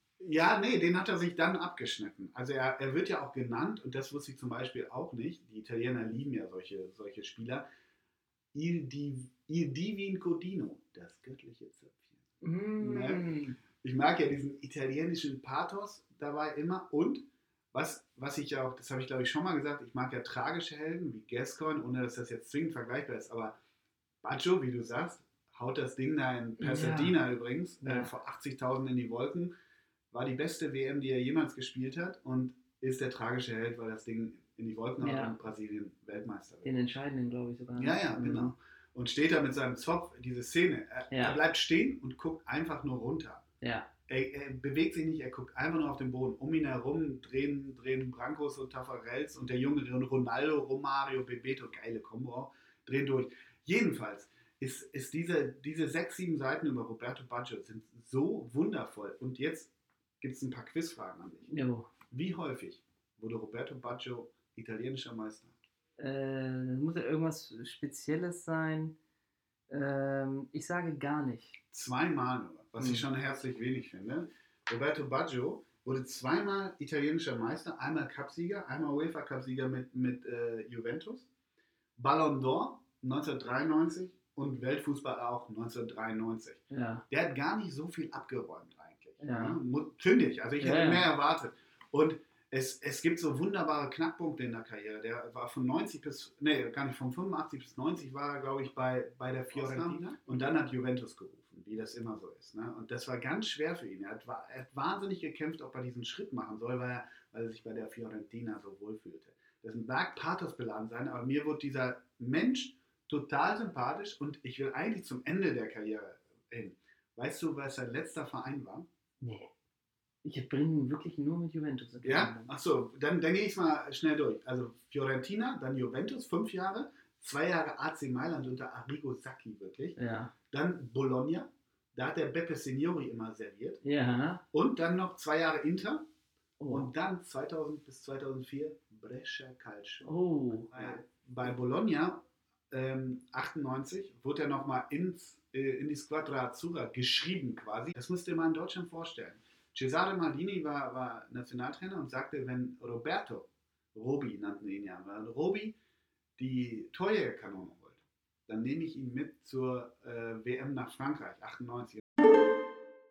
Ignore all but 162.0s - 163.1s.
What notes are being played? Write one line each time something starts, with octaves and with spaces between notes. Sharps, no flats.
D4
A4
D#4
C5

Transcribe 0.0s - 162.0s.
ja, nee, den hat er sich dann abgeschnitten. Also er, er wird ja auch genannt, und das wusste ich zum Beispiel auch nicht, die Italiener lieben ja solche, solche Spieler, Il, Div, Il Divin Codino, das göttliche Zöpfchen. Mm. Ich mag ja diesen italienischen Pathos dabei immer und was, was ich ja auch, das habe ich glaube ich schon mal gesagt, ich mag ja tragische Helden wie Gascoigne, ohne dass das jetzt zwingend vergleichbar ist, aber Baggio, wie du sagst, haut das Ding da in Pasadena übrigens Ja. äh, vor 80.000 in die Wolken, war die beste WM, die er jemals gespielt hat und ist der tragische Held, weil das Ding in die Wolken haut Ja. und Brasilien Weltmeister wird. Den entscheidenden, glaube ich sogar. Ja, ja, genau. Und steht da mit seinem Zopf, diese Szene. Er, Ja. er bleibt stehen und guckt einfach nur runter. Ja, Er, er bewegt sich nicht, er guckt einfach nur auf den Boden. Um ihn herum drehen, drehen Brancos und Tafarels und der junge Ronaldo, Romario, Bebeto, geile Kombo drehen durch. Jedenfalls ist, ist diese, diese sechs, sieben Seiten über Roberto Baggio sind so wundervoll. Und jetzt gibt es ein paar Quizfragen an dich. jo. Wie häufig wurde Roberto Baggio italienischer Meister? Äh, das muss ja irgendwas Spezielles sein. Ähm, ich sage gar nicht. Zweimal nur, was Hm. ich schon herzlich wenig finde. Roberto Baggio wurde zweimal italienischer Meister, einmal Cupsieger, einmal UEFA Cupsieger mit, mit äh, Juventus, Ballon d'Or 1993 und Weltfußball auch 1993. Ja. Der hat gar nicht so viel abgeräumt eigentlich. Ja. ne? Finde ich. Also ich hätte ja. mehr erwartet. Und es, es gibt so wunderbare Knackpunkte in der Karriere. Der war von 90 bis, nee, gar nicht, von 85 bis 90 war er, glaube ich, bei, bei der Fiorentina. Und dann hat Juventus gerufen, wie das immer so ist. Ne? Und das war ganz schwer für ihn. Er hat, er hat wahnsinnig gekämpft, ob er diesen Schritt machen soll, weil er, weil er sich bei der Fiorentina so wohlfühlte. Das mag Pathos beladen sein, aber mir wird dieser Mensch total sympathisch und ich will eigentlich zum Ende der Karriere hin. Weißt du, was sein letzter Verein war? Nee. Ich bringe ihn wirklich nur mit Juventus. in Ja? Verbindung. Achso, dann, dann gehe ich es mal schnell durch. Also Fiorentina, dann Juventus, fünf Jahre, zwei Jahre AC Mailand unter Arrigo Sacchi wirklich. Ja. Dann Bologna, da hat der Beppe Signori immer serviert. Ja. Und dann noch zwei Jahre Inter Oh. und dann 2000 bis 2004 Brescia Calcio. oh. Bei, bei Bologna ähm, 98 wurde er nochmal ins, äh, in die Squadra Azzurra geschrieben quasi. Das müsst ihr mal in Deutschland vorstellen. Cesare Maldini war, war Nationaltrainer und sagte, wenn Roberto, Robi nannten ihn ja, wenn Robi die Torjägerkanone holt, dann nehme ich ihn mit zur äh, WM nach Frankreich, 98.